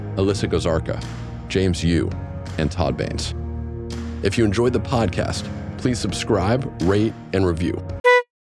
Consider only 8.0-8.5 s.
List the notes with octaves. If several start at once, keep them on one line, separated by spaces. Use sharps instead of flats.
B4